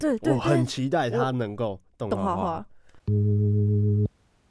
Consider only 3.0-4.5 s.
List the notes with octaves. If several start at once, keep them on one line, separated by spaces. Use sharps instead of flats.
G#2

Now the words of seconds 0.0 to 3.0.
对，对，对，我很期待它能够动画化。